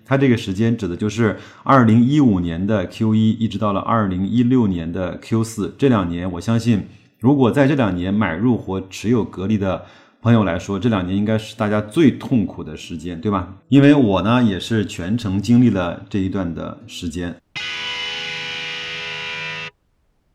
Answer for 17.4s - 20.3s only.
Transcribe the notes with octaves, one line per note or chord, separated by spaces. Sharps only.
G#4 B4